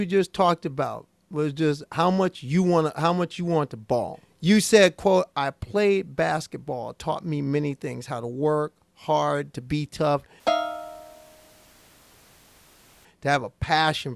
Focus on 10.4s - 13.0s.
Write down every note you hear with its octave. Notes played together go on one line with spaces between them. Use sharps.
D#4 E5 F5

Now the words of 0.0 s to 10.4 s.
just talked about was just how much you want to how much you want to ball. You said, quote, I played basketball, taught me many things, how to work hard, to be tough,